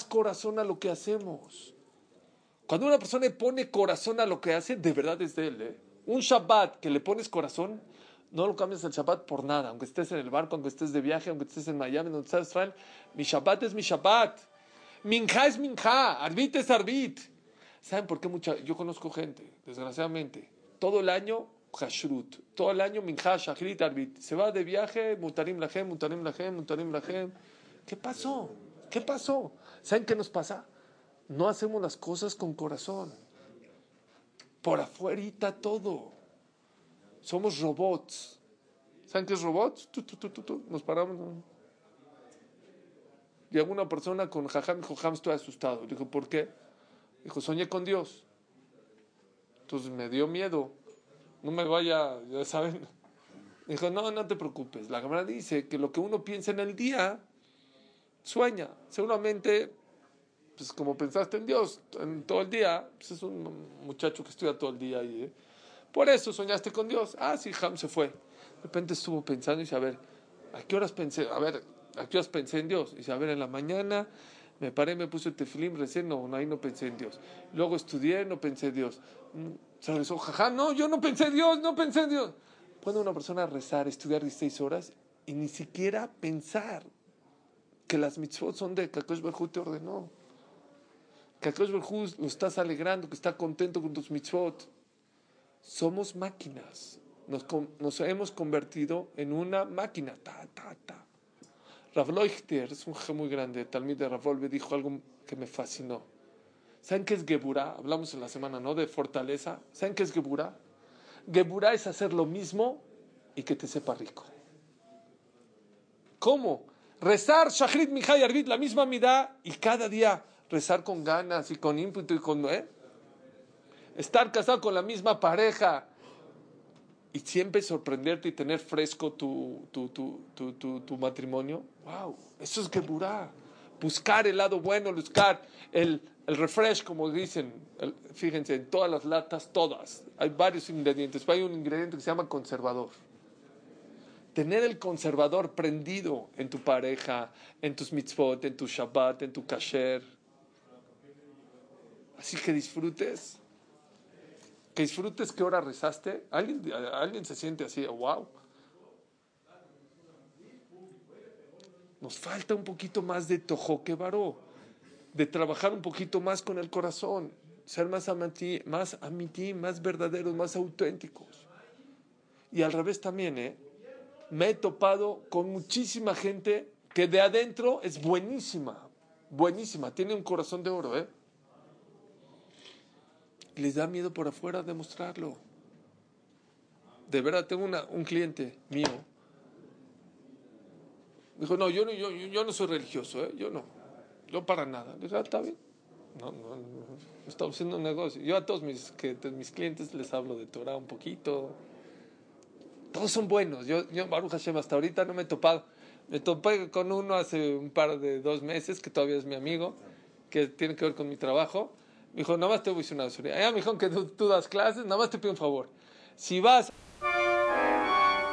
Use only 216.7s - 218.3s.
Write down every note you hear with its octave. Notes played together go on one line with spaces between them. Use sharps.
F4 D5 D6
B3 C4 D#4 G#4 E5 G#5
G3 D4 F#4 C#6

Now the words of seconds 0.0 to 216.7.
corazón a lo que hacemos. Cuando una persona pone corazón a lo que hace, de verdad es de él. ¿eh? Un Shabbat que le pones corazón, no lo cambias el Shabbat por nada. Aunque estés en el barco, aunque estés de viaje, aunque estés en Miami, donde estés Israel, mi Shabbat es mi Shabbat. Minja es minja, arbit es arbit. ¿Saben por qué mucha? Yo conozco gente, desgraciadamente, todo el año hashrut, todo el año minja, shachrit, arbit. Se va de viaje, mutarim lahem, mutarim lahem, mutarim lahem. ¿Qué pasó? ¿Qué pasó? ¿Saben qué nos pasa? No hacemos las cosas con corazón. Por afuerita todo. Somos robots. ¿Saben qué es robots? Tu, tu, tu. Nos paramos. ¿no? Llegó una persona con jajam, dijo, jajam, estoy asustado. Dijo, ¿por qué? Dijo, soñé con Dios. Entonces me dio miedo. No me vaya, ya saben. Dijo, no, no te preocupes. La cámara dice que lo que uno piensa en el día, sueña. Seguramente, pues como pensaste en Dios en todo el día, pues es un muchacho que estudia todo el día y ¿eh? Por eso soñaste con Dios. Ah, sí, Ham se fue. De repente estuvo pensando y dice, a ver, ¿a qué horas pensé? A ver, ¿a qué horas pensé en Dios? Y dice, a ver, en la mañana me paré, me puse el tefilim, recé, no, ahí no pensé en Dios. Luego estudié, no pensé en Dios. Mm, Se regresó, jaja, no, yo no pensé en Dios, no pensé en Dios. Puede una persona rezar, estudiar 16 horas y ni siquiera pensar que las mitzvot son de Kakosh Barhu te ordenó. Kakosh Barhu lo estás alegrando, que está contento con tus mitzvot. Somos máquinas. Nos, hemos convertido en una máquina. Ta, ta, ta. Rav Leuchter es un jefe muy grande. Talmid de Rav dijo algo que me fascinó. ¿Saben qué es Geburá? Hablamos en la semana, ¿no? De fortaleza. ¿Saben qué es Geburá? Geburá es hacer lo mismo y que te sepa rico. ¿Cómo? Rezar Shachrit Mijay Arbit, la misma midá, y cada día rezar con ganas y con ímpetu y con... ¿eh? Estar casado con la misma pareja y siempre sorprenderte y tener fresco tu, tu, tu, tu, matrimonio. ¡Wow! Eso es Geburah. Buscar el lado bueno, buscar el, el refresh, como dicen. fíjense, en todas las latas, todas. Hay varios ingredientes. Hay un ingrediente que se llama conservador. Tener el conservador prendido en tu pareja, en tus mitzvot, en tu Shabbat, en tu kasher. Así que disfrutes que disfrutes qué hora rezaste. ¿Alguien, alguien se siente así, wow. Nos falta un poquito más de tojoque varó, de trabajar un poquito más con el corazón, ser más amití, más amití, más verdaderos, más auténticos. Y al revés también, ¿eh? Me he topado con muchísima gente que de adentro es buenísima, buenísima, tiene un corazón de oro, ¿eh? Les da miedo por afuera demostrarlo. De verdad, tengo un cliente mío. Dijo, no, yo no, yo, yo no soy religioso, ¿eh? yo no, yo para nada. Le ah, está bien. No, no, no, estamos haciendo un negocio. Yo a todos mis, que, mis clientes les hablo de Torah un poquito. Todos son buenos. Yo, yo, Baruch Hashem, hasta ahorita no me he topado. Me topé con uno hace un par de dos meses, que todavía es mi amigo, que tiene que ver con mi trabajo me dijo, nada más te voy a decir una historia. Ya me dijo que tú, das clases, nada más te pido un favor. Si vas